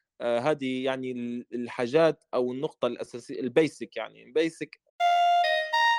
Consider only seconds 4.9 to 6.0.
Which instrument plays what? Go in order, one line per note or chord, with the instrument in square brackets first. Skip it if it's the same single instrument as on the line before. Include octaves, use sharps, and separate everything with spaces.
[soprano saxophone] F5
D#5
A#5